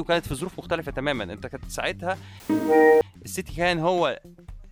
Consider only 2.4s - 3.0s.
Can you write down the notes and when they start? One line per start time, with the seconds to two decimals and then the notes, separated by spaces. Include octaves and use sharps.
2.49 D#4
2.67 A#4 D#5 G5